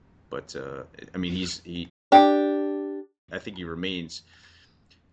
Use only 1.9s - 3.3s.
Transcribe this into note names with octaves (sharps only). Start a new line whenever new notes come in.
D4 G4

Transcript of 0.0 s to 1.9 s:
but uh, I mean, he's he.